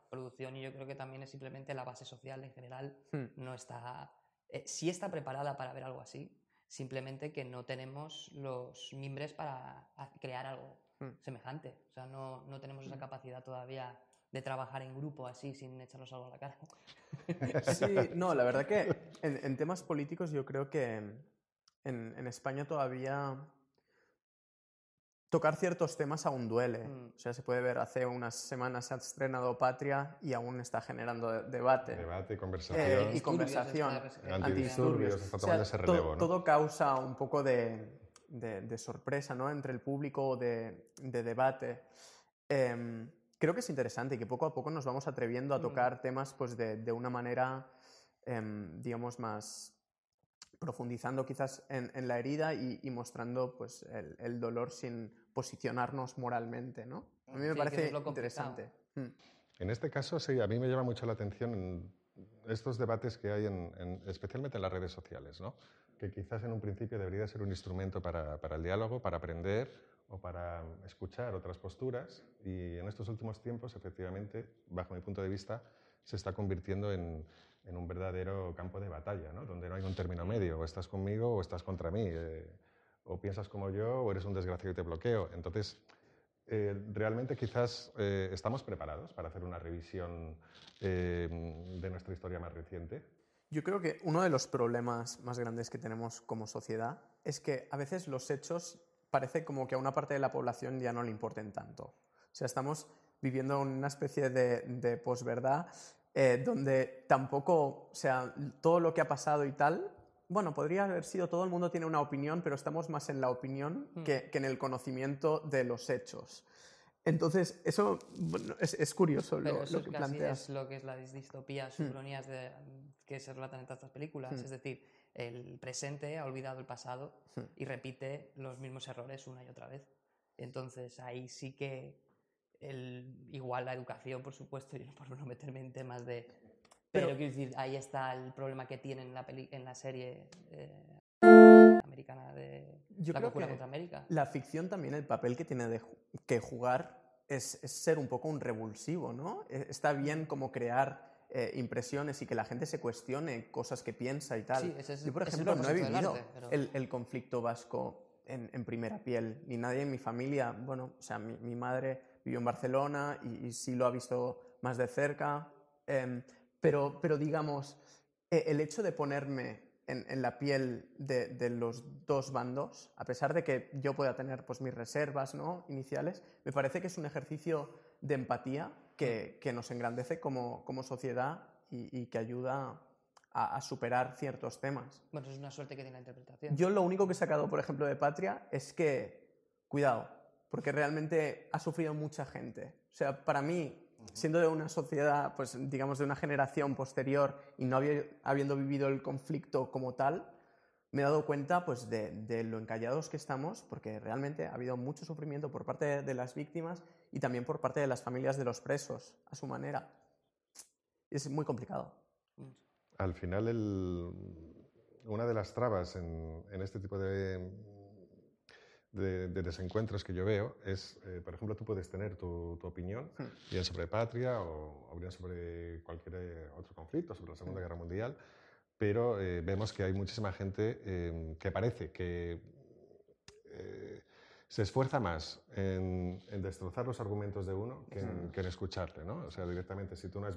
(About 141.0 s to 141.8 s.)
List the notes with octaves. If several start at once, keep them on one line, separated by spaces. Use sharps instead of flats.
A3 F4